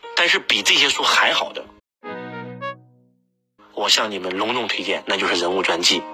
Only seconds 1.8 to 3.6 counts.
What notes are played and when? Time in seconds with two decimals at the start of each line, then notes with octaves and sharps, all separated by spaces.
2.04 B2 F#3 B3 D#4 G#4
2.33 A#4
2.62 C#5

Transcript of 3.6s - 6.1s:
我向你们隆重推荐，那就是人物传记。